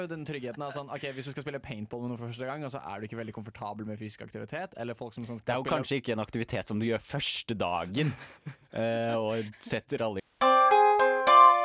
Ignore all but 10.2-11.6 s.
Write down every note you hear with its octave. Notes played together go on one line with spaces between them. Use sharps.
C4 D5
G#4
C4
F4 D5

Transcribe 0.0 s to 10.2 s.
jo den tryggheten Altså, ok, Hvis du skal spille paintball med noen for første gang, og så er du ikke veldig komfortabel med fysisk aktivitet Eller folk som sånn Det er jo spille kanskje ikke en aktivitet som du gjør første dagen, uh, og setter alle